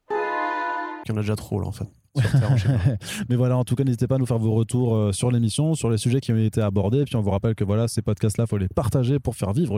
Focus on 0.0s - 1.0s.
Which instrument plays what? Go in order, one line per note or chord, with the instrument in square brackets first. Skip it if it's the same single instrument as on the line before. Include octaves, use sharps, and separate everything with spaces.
[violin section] D#4 F4 [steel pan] G#4 [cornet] B4 [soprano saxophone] A5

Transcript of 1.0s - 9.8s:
qu'il y en a déjà trop, là, en fait. Mais voilà, en tout cas, n'hésitez pas à nous faire vos retours euh, sur l'émission, sur les sujets qui ont été abordés. Et puis on vous rappelle que voilà, ces podcasts-là, faut les partager pour faire vivre